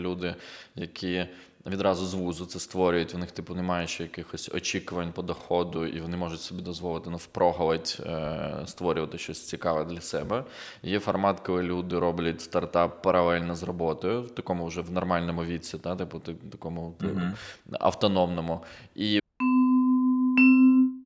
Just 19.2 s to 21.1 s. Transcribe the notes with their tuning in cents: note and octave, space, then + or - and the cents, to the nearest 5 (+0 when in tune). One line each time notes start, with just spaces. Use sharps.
C4 -45
C4 -20